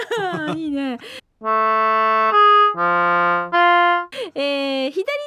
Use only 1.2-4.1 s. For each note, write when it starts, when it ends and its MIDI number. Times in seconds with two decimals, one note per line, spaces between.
1.44 2.30 57
2.32 2.67 68
2.77 3.45 53
3.53 3.99 65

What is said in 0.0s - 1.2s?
いいね。